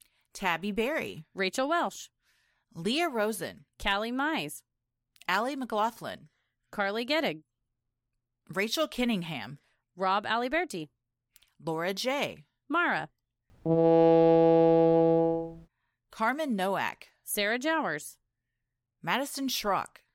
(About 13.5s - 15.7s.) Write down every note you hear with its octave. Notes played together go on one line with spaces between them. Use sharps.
E3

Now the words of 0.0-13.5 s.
Tabby Berry, Rachel Welsh, Leah Rosen, Callie Mize, Allie McLaughlin, Carly Gettig, Rachel Kinningham, Rob Aliberti, Laura J., Mara,